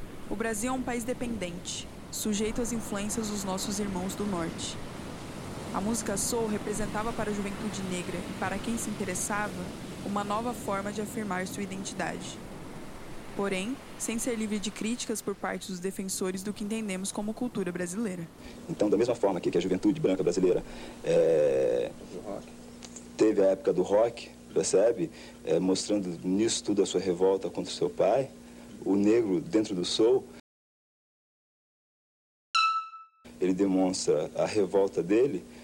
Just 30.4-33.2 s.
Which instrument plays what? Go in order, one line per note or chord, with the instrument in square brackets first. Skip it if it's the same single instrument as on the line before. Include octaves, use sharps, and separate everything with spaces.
[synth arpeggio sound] E6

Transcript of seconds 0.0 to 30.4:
o Brasil é um país dependente, sujeito às influências dos nossos irmãos do norte. A música soul representava para a juventude negra e para quem se interessava uma nova forma de afirmar sua identidade. Porém, sem ser livre de críticas por parte dos defensores do que entendemos como cultura brasileira. Então, da mesma forma que, a juventude branca brasileira é, teve a época do rock, percebe? É, mostrando nisso tudo a sua revolta contra seu pai, o negro, dentro do soul,